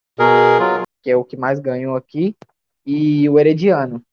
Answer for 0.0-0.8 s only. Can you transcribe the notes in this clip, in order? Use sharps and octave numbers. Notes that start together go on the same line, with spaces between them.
B2 G#4 A#4
F#3 F4